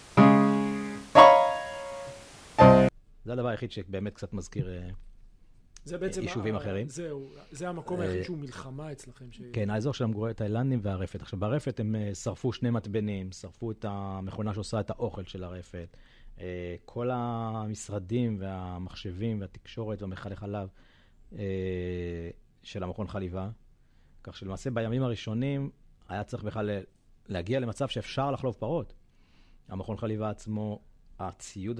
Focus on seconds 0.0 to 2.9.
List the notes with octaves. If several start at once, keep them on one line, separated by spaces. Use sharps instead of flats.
C#3 G#3
C#5 D#5 F5 A#5 B5 C#6
C2 C5 D#5 A5